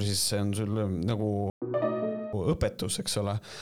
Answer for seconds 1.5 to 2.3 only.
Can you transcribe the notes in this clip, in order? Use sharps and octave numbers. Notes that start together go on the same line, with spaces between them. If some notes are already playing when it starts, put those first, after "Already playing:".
B2
D5
A2 D#5
A3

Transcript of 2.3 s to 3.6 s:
õpetus, eks ole.